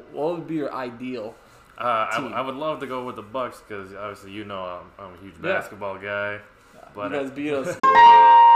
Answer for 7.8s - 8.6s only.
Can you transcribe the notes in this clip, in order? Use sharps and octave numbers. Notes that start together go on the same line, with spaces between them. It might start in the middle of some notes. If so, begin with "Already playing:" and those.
C5
A#5
D6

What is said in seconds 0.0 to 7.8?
What would be your ideal? Uh, I. I would love to go with the Bucks because obviously you know I'm, I'm a huge Yeah. basketball guy, But, you guys beat us.